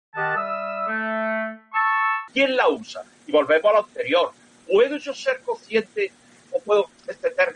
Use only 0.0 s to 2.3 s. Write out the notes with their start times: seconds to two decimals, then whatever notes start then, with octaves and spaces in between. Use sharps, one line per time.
0.14 D#3 G4 D#5 F#5 A5
0.36 G3 E5 D#6 E6
0.87 A3
1.73 A5 C#6 E6